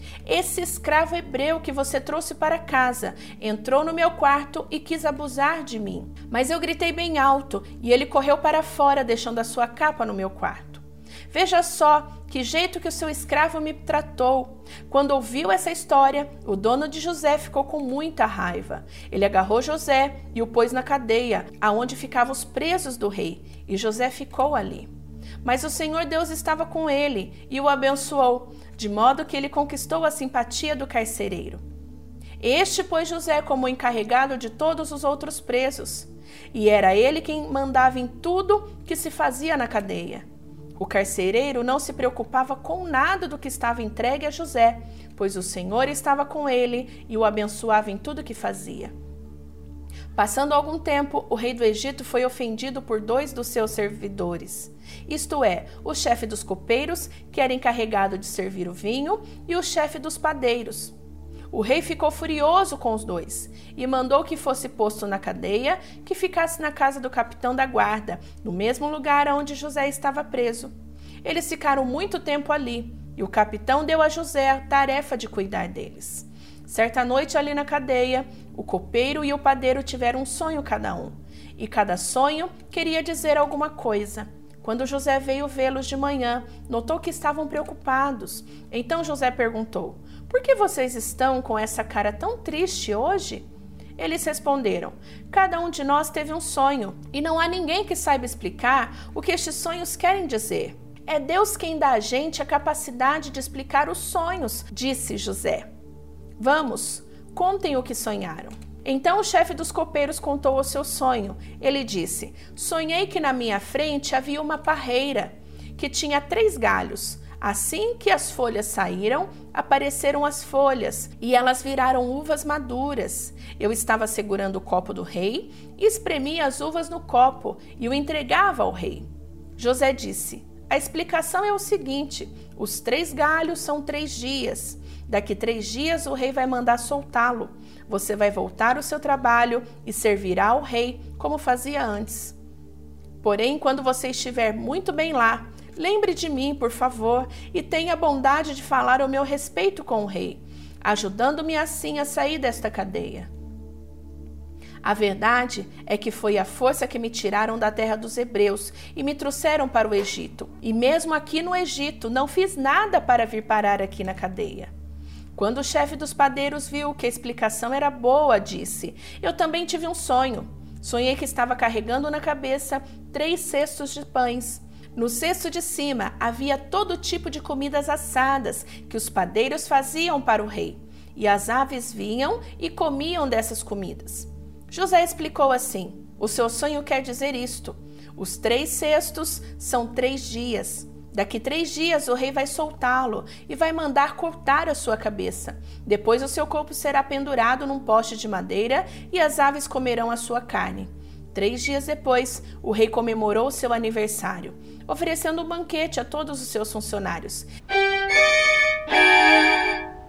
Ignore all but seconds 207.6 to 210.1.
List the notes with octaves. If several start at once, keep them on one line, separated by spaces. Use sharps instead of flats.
G4 G5
D#5 D6 A6 C#7
D#4 F#4 G#4 A5 G#6 D7